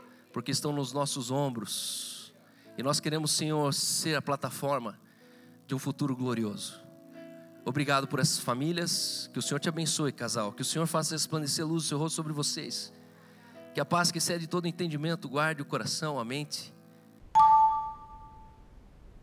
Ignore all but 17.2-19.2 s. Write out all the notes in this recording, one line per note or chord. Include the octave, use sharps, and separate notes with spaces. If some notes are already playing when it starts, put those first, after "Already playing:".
A5 D6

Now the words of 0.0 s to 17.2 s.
porque estão nos nossos ombros. E nós queremos, Senhor, ser a plataforma de um futuro glorioso. Obrigado por essas famílias. Que o Senhor te abençoe, casal. Que o Senhor faça resplandecer a luz do seu rosto sobre vocês. Que a paz que excede todo entendimento guarde o coração, a mente